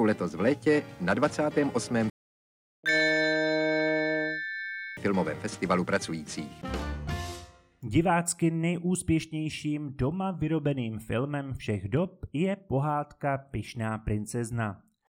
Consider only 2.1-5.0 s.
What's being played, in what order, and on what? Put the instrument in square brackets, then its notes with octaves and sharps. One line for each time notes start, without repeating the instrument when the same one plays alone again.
[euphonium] D#3 [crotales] G6 A6 C#7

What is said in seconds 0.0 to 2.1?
letos v létě na 28.